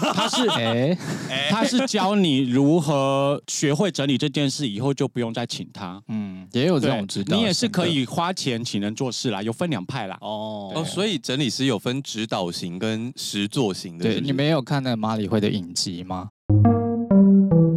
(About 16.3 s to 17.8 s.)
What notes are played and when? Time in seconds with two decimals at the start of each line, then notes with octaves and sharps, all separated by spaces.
16.50 G#2
16.65 A#3
17.11 G3
17.51 E3